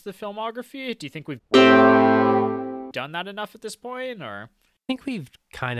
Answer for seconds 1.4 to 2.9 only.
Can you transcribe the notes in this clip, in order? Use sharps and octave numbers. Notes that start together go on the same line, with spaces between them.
A2 C4 G4